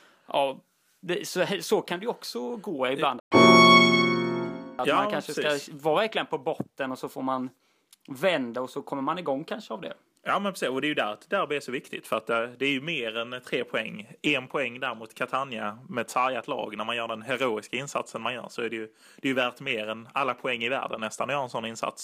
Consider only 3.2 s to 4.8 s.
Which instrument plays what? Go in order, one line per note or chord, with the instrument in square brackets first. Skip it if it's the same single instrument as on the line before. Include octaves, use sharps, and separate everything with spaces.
[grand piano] C3 F3 A#3 C#4 F#4 [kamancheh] C#6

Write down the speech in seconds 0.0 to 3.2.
ja, det, så, så kan det också gå ibland.